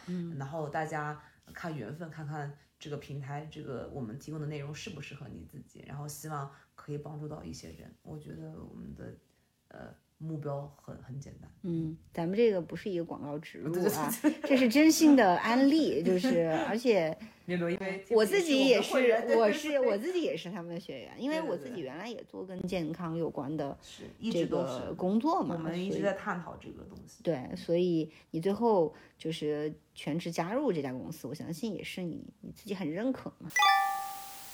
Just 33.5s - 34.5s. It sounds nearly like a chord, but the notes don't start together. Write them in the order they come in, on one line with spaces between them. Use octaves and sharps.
B6 G#5 D6 G5 A6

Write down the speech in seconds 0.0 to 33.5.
嗯，然后大家看缘分，看看这个平台，这个我们提供的内容适不适合你自己，然后希望可以帮助到一些人。我觉得我们的呃目标很很简单。嗯，咱们这个不是一个广告植入啊，这是真心的安利，就是而且因为我自己也是是我是我自己也是他们的学员，因为我自己原来也做跟健康有关的这个是工作嘛，我们一直在探讨这个东西。对，所以你最后就是全职加入这家公司，我相信也是你你自己很认可嘛。